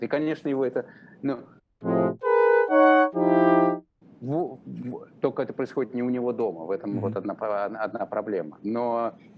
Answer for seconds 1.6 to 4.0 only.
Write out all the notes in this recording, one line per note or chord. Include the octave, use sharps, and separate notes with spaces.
A2 C3 F3 G#3
G#4 A#4 B4
D#4 C#5 F#5
F3 D#4 E4 G4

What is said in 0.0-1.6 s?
И, конечно, его это... Ну,